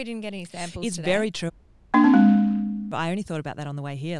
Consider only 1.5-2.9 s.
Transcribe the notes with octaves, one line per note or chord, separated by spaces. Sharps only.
A#3 D4
C4
G#3